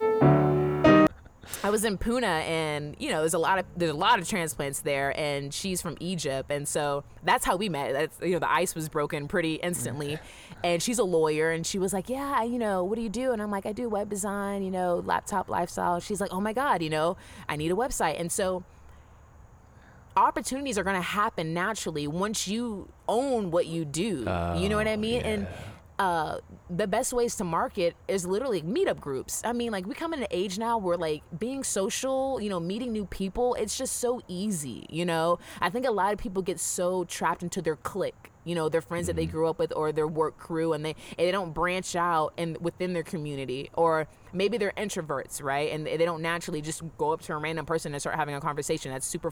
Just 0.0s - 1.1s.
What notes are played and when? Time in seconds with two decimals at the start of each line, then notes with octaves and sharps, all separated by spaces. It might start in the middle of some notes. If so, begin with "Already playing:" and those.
Already playing: A4
0.21 D2 D3 F#3
0.84 D#3 G3 D#4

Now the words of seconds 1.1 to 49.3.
I was in Puna, and you know, there's a lot of there's a lot of transplants there, and she's from Egypt, and so that's how we met. That's you know, the ice was broken pretty instantly, and she's a lawyer, and she was like, "Yeah, you know, what do you do?" And I'm like, "I do web design, you know, laptop lifestyle." She's like, "Oh my god, you know, I need a website," and so opportunities are going to happen naturally once you own what you do. Oh, you know what I oh, mean? Yeah. And uh, the best ways to market is literally meetup groups. I mean, like we come in an age now where like being social, you know, meeting new people, it's just so easy, you know? I think a lot of people get so trapped into their clique, you know, their friends mm-hmm. that they mm-hmm. grew up with or their work crew and they and they don't branch out and within their community or maybe they're introverts, right? And they don't naturally just go up to a random person and start having a conversation. That's super